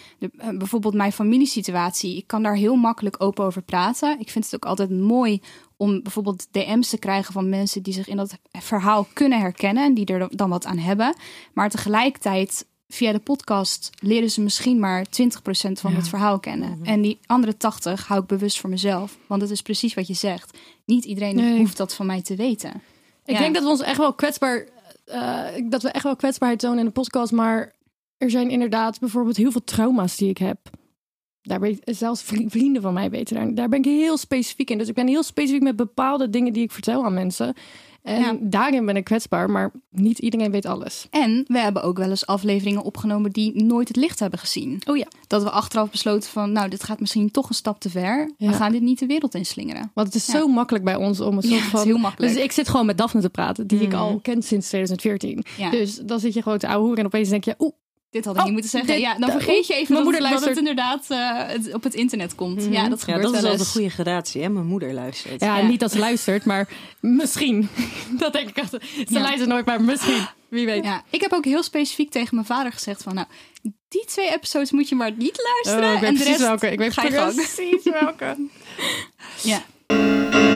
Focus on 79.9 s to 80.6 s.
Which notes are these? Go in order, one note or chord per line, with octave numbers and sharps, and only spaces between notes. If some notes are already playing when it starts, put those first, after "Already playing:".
Already playing: A2 G#3 C#4 F4
A2 G#3 C#4 F4